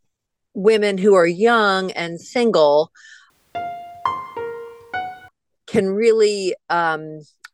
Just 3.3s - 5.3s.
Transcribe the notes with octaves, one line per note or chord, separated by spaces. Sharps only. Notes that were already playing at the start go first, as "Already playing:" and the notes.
F5
C6
A#4
F#5